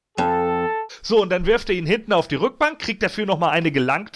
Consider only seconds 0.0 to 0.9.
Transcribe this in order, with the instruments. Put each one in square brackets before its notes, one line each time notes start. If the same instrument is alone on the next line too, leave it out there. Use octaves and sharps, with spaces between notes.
[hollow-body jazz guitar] F2 [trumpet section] A4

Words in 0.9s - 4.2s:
So, und dann wirft er ihn hinten auf die Rückbank, kriegt dafür nochmal eine gelangt